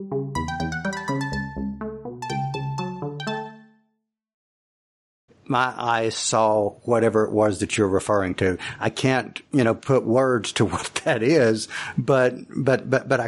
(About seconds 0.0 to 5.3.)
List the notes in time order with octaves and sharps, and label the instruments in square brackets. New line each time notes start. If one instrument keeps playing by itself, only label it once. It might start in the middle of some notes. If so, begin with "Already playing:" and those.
Already playing: [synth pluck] G3
C#3
E2 B5
G5
E2 G5
F#5
G3 G5
B5
A5
C#3 B5
A5
C#2 A5
C#2
A3
B2
A5
C#2 G5
C#2 A5
F#3 A5
D3
G5
A3 A5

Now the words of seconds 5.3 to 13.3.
my eyes saw whatever it was that you're referring to. I can't, you know, put words to what that is, but but but but I